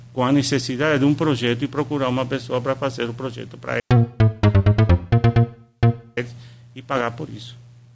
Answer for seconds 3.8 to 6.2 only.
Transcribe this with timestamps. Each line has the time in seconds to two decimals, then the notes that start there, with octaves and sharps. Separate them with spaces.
3.91 B2
3.96 A#2
4.20 A2
4.43 G#2
4.55 G2
4.66 G#2
4.78 A2
4.89 F2
5.12 A#2
5.24 A#2
5.36 A#2
5.83 A#2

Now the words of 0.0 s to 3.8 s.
com a necessidade de um projeto e procurar uma pessoa para fazer o projeto para